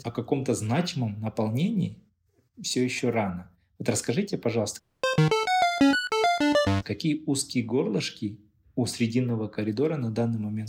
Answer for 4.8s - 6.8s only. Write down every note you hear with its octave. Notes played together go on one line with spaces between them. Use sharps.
C5
D#3
A4
F#5
F5
C#4
F#6
A4
F5
D4
D5
G2